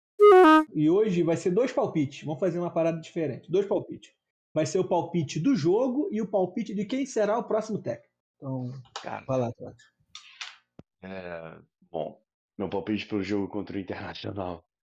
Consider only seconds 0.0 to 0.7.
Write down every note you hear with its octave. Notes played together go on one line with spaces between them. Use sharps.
G#4
F#4
D#4